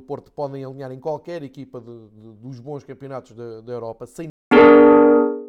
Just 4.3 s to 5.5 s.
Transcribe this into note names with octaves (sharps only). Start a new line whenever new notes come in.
B3 D4 G#4 A#4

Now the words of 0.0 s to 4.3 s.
Porto podem alinhar em qualquer equipa de, de, dos bons campeonatos da, da Europa, sem